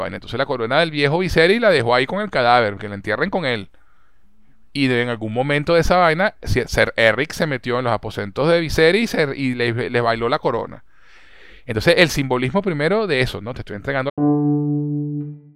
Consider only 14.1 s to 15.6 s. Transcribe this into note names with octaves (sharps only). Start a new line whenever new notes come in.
D3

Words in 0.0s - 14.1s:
vaina. Entonces la corona del viejo Viserys la dejó ahí con el cadáver, que la entierren con él. Y en algún momento de esa vaina, Ser Eric se metió en los aposentos de Viserys y le, bailó la corona. Entonces el simbolismo primero de eso, ¿no? Te estoy entregando